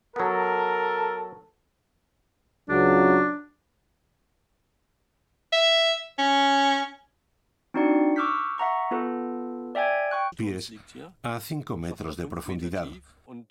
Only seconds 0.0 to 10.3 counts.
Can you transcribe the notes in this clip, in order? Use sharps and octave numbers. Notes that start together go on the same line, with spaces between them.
F#3 B3 A4 A#4
C#2 F#3 D4
E5
C#4
C4 D4 D#4 F#4 D5 C#7
C#6 D6 E6 F6 G6 B6
E5 F#5 A#5 C#6
B3 F4 A4 B4
D5 E5 G5 G#5 G#6
G5 C#6 F#6